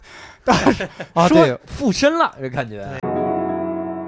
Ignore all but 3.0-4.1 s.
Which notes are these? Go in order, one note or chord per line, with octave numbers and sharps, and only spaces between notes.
F#2 C#3 F#3 G#3 B3 D#4 F#4
E4
F#3 F#4
E4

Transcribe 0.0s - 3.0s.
但是啊，对，附身了，这感觉。